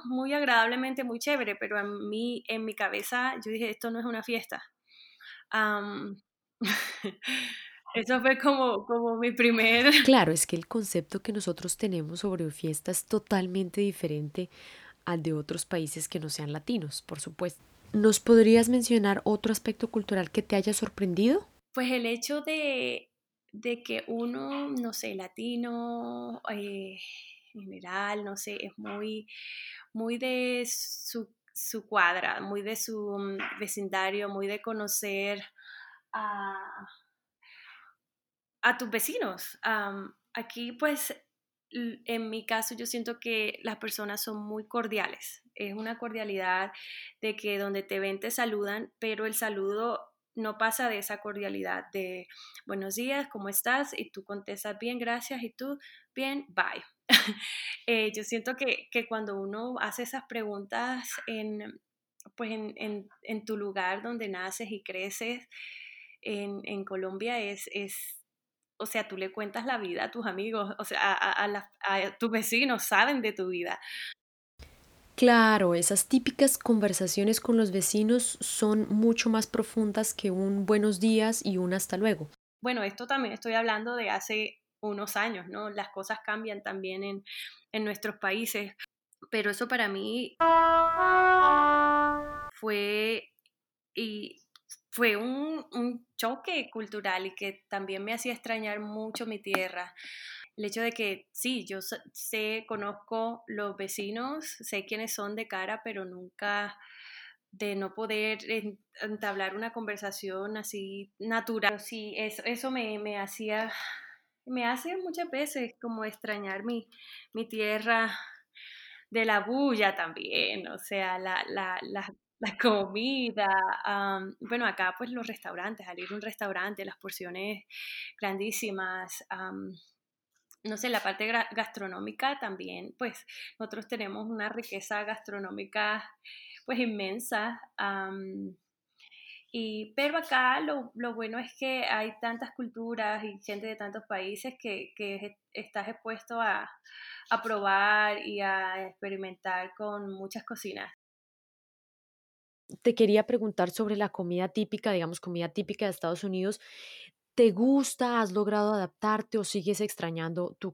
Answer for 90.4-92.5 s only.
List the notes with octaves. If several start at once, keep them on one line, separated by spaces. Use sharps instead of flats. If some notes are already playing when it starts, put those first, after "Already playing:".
Already playing: E4
F#4
D4